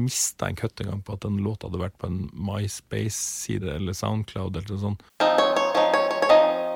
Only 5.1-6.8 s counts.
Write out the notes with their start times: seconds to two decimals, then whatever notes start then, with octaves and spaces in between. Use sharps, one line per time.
5.20 F3 C4 D#4
5.38 C#5
5.56 C#5
5.75 F3 C4 D#4 C#5
5.94 C#5
6.11 C#5
6.22 C#5
6.29 F3 C4 D#4 D#5